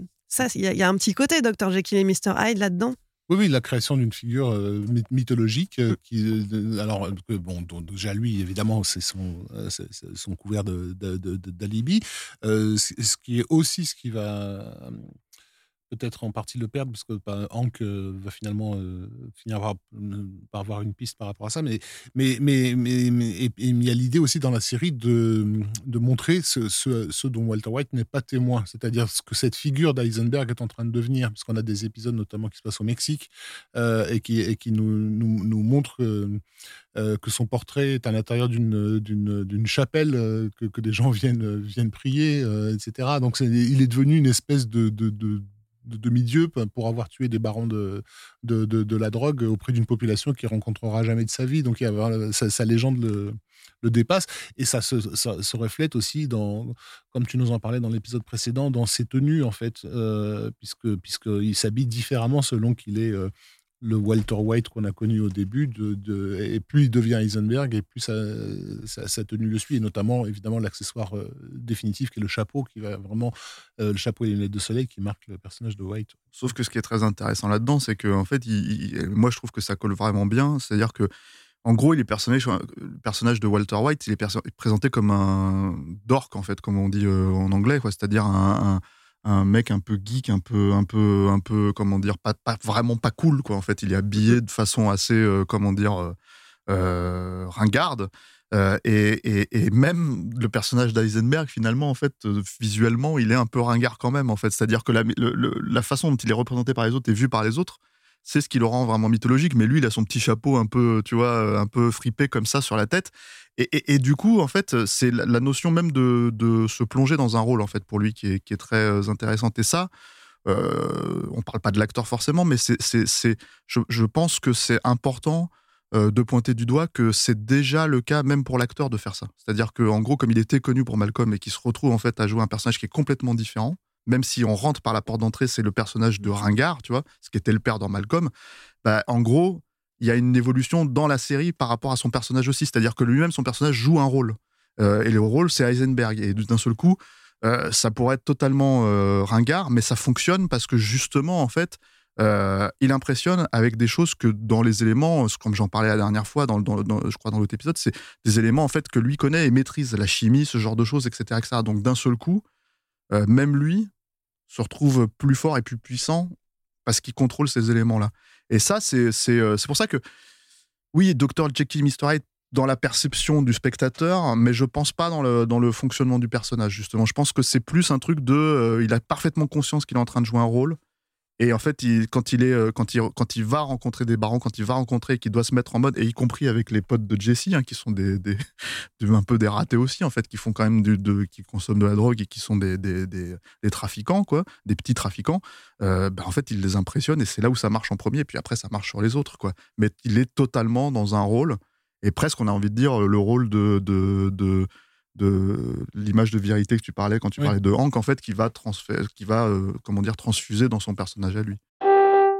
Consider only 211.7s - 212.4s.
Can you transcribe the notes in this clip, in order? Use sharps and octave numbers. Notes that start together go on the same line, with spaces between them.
G4